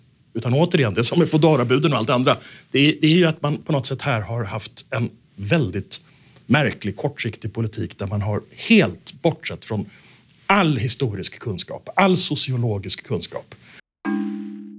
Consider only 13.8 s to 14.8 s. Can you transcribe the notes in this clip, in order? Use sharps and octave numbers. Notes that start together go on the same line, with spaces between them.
G#3 C#4 D4 E4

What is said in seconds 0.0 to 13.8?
Utan återigen, det som med Foodora-buden och allt det andra. Det är, det är ju att man på något sätt här har haft en väldigt märklig kortsiktig politik där man har helt bortsett från all historisk kunskap, all sociologisk kunskap,